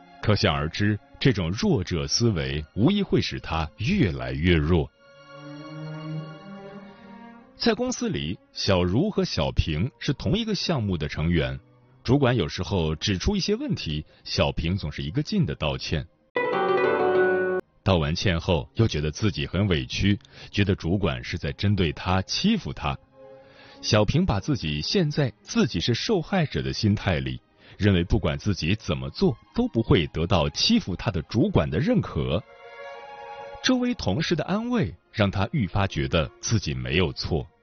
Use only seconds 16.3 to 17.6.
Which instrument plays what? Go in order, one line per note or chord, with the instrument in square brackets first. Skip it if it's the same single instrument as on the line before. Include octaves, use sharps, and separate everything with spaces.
[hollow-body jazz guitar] B4
A4
F#3 G4
G4
B4
G2 A4
F#4
F#3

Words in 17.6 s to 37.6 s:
道完歉后，又觉得自己很委屈，觉得主管是在针对他、欺负他。小平把自己现在自己是受害者的心态里，认为不管自己怎么做，都不会得到欺负他的主管的认可。周围同事的安慰，让他愈发觉得自己没有错。